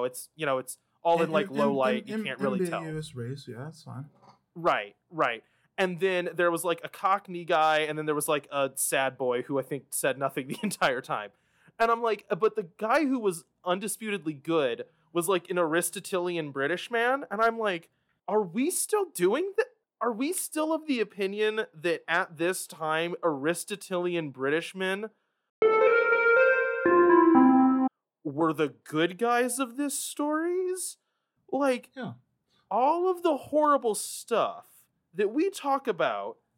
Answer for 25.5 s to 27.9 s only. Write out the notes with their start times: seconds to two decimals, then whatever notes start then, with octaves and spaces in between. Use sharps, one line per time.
25.62 A4
25.81 C5
25.87 A#4
26.12 A#4
26.36 C5
26.86 F4
27.09 E4
27.35 C4